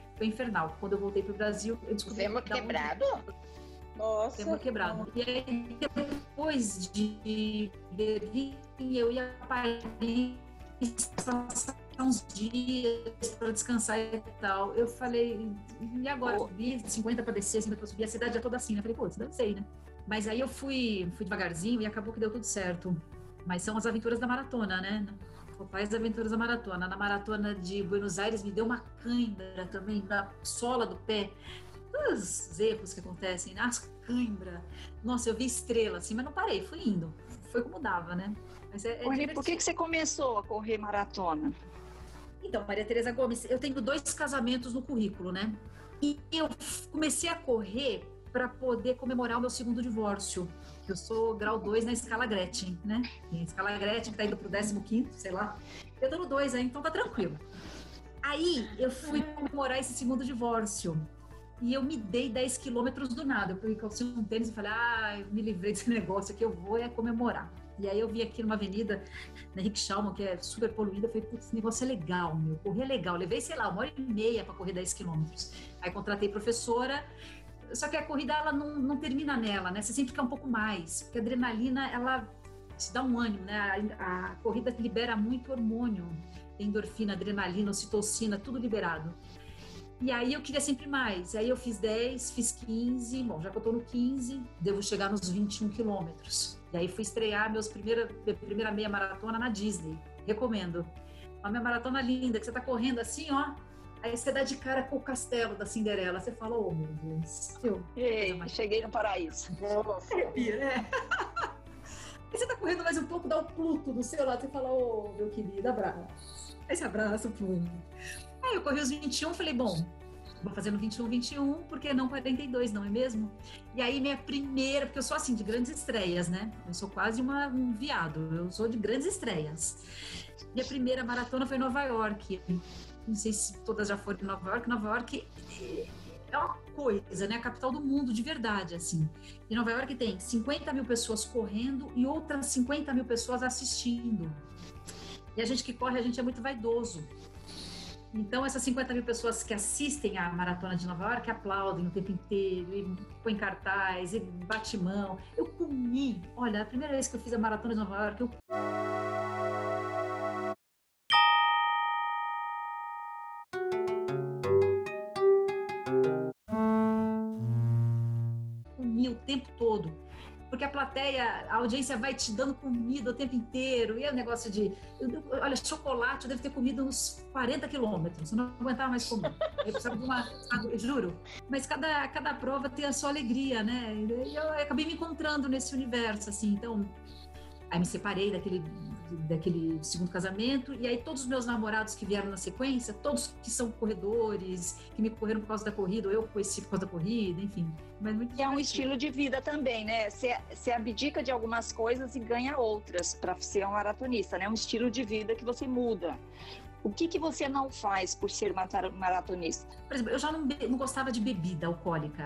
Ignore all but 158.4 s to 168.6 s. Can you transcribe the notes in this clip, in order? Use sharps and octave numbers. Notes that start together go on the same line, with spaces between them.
G#2 F#4 E5
G#5 A#5 D#6 A#6 D7 G7
F#4
A3
A3
C#3
G2
G#4
D#5
G4
G#4
G#4
C3
D#3
A3
A#2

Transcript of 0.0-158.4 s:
Foi infernal. Quando eu voltei para o Brasil, eu descobri... Fêmur quebrado? Nossa. Fêmur quebrado. E aí, depois de Berlim, eu ia para Paris uns dias para descansar e tal. Eu falei, e agora? Subi 50 para descer, 50 para subir, a cidade é toda assim, né? Eu falei, pô, isso sei, né? Mas aí eu fui, fui devagarzinho e acabou que deu tudo certo. Mas são as aventuras da maratona, né? Faz aventuras da maratona. Na maratona de Buenos Aires me deu uma cãibra também na sola do pé. Os erros que acontecem, né? As cãibra. Nossa, eu vi estrela assim, mas não parei, fui indo. Foi como dava, né? Mas é, é por que, que você começou a correr maratona? Então, Maria Tereza Gomes, eu tenho dois casamentos no currículo, né? E eu comecei a correr para poder comemorar o meu segundo divórcio. Eu sou grau 2 na escala Gretchen, né? E a escala Gretchen que tá indo pro 15, sei lá. Eu tô no 2 aí, então tá tranquilo. Aí eu fui comemorar esse segundo divórcio. E eu me dei 10 quilômetros do nada. Eu calcei um tênis e falei, ah, eu me livrei desse negócio aqui, eu vou é comemorar. E aí eu vi aqui numa avenida, na Henrique Schalman, que é super poluída, falei, putz, esse negócio é legal, meu, correr é legal. levei, sei lá, uma hora e meia para correr 10 quilômetros. Aí contratei professora, só que a corrida, ela não, não termina nela, né? Você sempre quer um pouco mais, porque a adrenalina, ela te dá um ânimo, né? A, a corrida libera muito hormônio, endorfina, adrenalina, ocitocina, tudo liberado. E aí eu queria sempre mais. Aí eu fiz 10, fiz 15. Bom, já que eu tô no 15, devo chegar nos 21 quilômetros. E aí fui estrear meus primeira, minha primeira meia maratona na Disney. Recomendo. Uma meia maratona linda, que você tá correndo assim, ó. Aí você dá de cara com o castelo da Cinderela. Você fala, oh meu Deus. Eu, Ei, cheguei no paraíso. Nossa. É. Aí você tá correndo mais um pouco, dá o Pluto do seu lado. Você fala, ô oh, meu querido, abraço. Aí você abraça o Pluto. Aí eu corri os 21, falei, bom, vou fazer no 21, 21, porque não 42, não é mesmo? E aí minha primeira, porque eu sou assim, de grandes estreias, né? Eu sou quase uma, um viado, eu sou de grandes estreias. Minha primeira maratona foi em Nova York. Não sei se todas já foram em Nova York. Nova York é uma coisa, né? A capital do mundo de verdade, assim. Em Nova York tem 50 mil pessoas correndo e outras 50 mil pessoas assistindo. E a gente que corre, a gente é muito vaidoso. Então, essas 50 mil pessoas que assistem à Maratona de Nova York aplaudem o tempo inteiro, e põem cartaz, e mão. Eu comi, olha, a primeira vez que eu fiz a Maratona de Nova York, eu